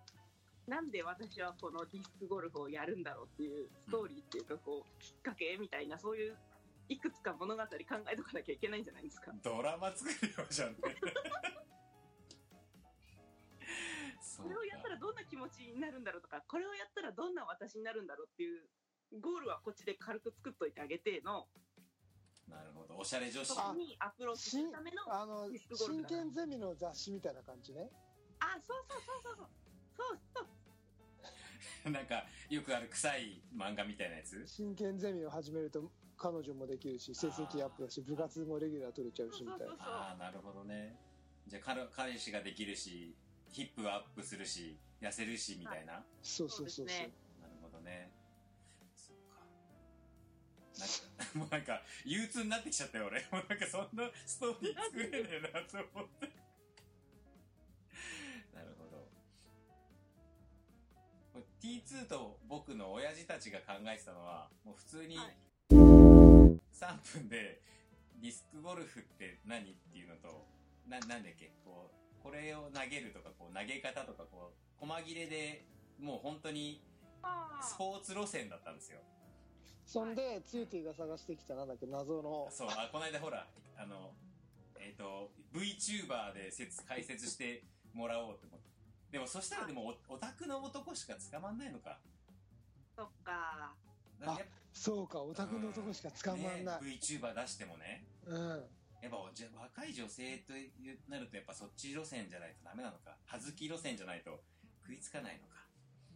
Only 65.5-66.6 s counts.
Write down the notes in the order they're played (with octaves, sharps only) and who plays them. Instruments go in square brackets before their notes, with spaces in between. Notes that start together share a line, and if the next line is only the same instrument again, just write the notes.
[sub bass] A#1 [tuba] E2 [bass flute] D4